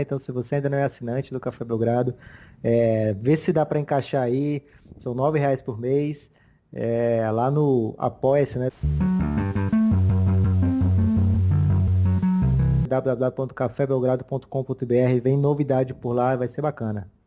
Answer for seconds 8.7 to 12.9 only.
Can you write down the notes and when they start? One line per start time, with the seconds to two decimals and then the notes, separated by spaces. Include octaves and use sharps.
8.83 D2
9.00 F#3
9.20 D2
9.37 G2
9.55 G2
9.73 A3
9.91 F#2
10.09 F#2
10.26 F#2
10.44 F#2
10.62 C4
10.81 F#2
10.98 A3
11.16 F#2
11.34 F#2
11.51 D3
11.69 F#2
11.87 F#2
12.05 F#3
12.23 F#3
12.42 C2
12.59 E3